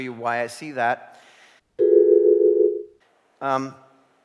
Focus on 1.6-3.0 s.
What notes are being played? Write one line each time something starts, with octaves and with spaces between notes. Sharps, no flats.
F4 F#4 G#4 A4 B4